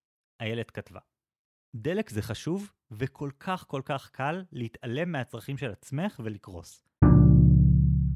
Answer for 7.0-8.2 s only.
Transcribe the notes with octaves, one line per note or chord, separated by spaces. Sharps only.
C#2 A#2 F3 D4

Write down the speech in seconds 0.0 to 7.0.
איילת כתבה: דלק זה חשוב וכל כך כל כך קל להתעלם מהצרכים של עצמך ולקרוס.